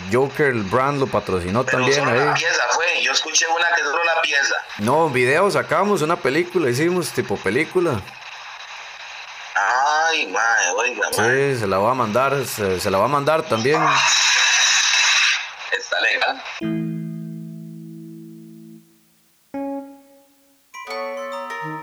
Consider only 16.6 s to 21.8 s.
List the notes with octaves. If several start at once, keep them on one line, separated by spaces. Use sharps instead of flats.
E3 A3 E4
C#4
B5 C6 B6 D7
B3 A4 C#5 C#6
C6 E6 A6
A#5 D#6
A#4 A6
D#3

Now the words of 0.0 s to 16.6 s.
Joker, el brand lo patrocinó Pero también solo una pieza fue. Yo escuché una que solo una pieza. No, video sacamos, una película hicimos, tipo película. Ay, madre, oiga, madre. Sí, se la va a mandar, se, se la va a mandar también. Está legal.